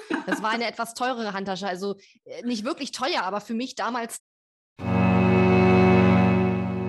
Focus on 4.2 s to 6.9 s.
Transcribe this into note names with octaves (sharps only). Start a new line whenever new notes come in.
F#2 A#2 F#4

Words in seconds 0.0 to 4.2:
Das war eine etwas teurere Handtasche, also äh, nicht wirklich teuer, aber für mich damals